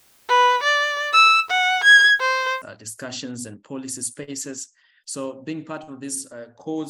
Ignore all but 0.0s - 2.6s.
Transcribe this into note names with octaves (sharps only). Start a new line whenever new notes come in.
B4
D5
E6
F#5
G#6
C5